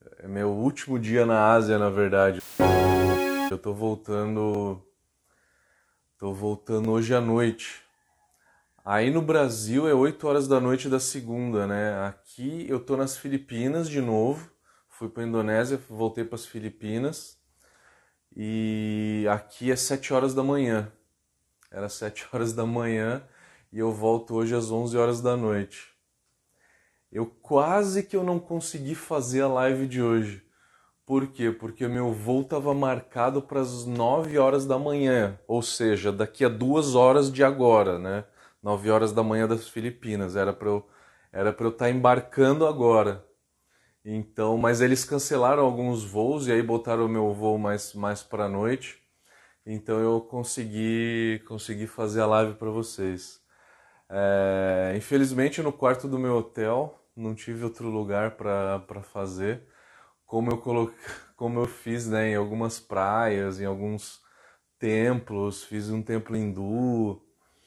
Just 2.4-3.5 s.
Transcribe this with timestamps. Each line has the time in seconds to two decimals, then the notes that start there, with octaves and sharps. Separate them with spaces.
2.60 G1 F#2 C#4 F#4 G#5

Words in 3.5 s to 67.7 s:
Eu tô voltando. Tô voltando hoje à noite. Aí no Brasil é 8 horas da noite da segunda, né? Aqui eu tô nas Filipinas de novo. Fui para Indonésia, voltei para as Filipinas. E aqui é 7 horas da manhã. Era 7 horas da manhã e eu volto hoje às 11 horas da noite. Eu quase que eu não consegui fazer a live de hoje. Por quê? Porque meu voo estava marcado para as 9 horas da manhã, ou seja, daqui a duas horas de agora, né? 9 horas da manhã das Filipinas. Era para eu era para eu estar tá embarcando agora. Então, mas eles cancelaram alguns voos e aí botaram o meu voo mais mais para noite. Então eu consegui consegui fazer a live para vocês. É, infelizmente no quarto do meu hotel não tive outro lugar para fazer, como eu coloquei, como eu fiz né, em algumas praias, em alguns templos, fiz um templo hindu,